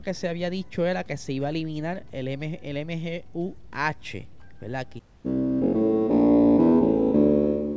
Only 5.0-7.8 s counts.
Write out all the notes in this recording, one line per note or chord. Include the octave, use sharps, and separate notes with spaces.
C2
F#1
A2
A#1
E2
A1
D2